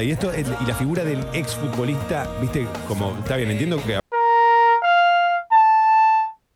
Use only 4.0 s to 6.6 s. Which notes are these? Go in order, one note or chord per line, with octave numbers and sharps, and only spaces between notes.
A#4
F5
A5